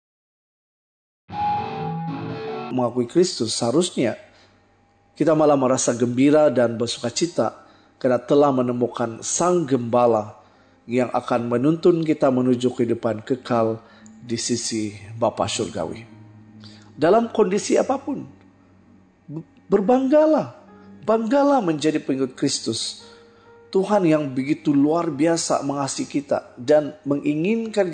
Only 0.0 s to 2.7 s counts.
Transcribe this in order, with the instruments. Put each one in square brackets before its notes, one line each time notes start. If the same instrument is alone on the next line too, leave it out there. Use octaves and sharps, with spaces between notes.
[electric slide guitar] F2 A2 F#5 G#5
F#2 A#3 G4 A4 G5 A5
E3
A#2 D3 E3 A3 C#4
A4 D5 E5
A#3 F#4 F#5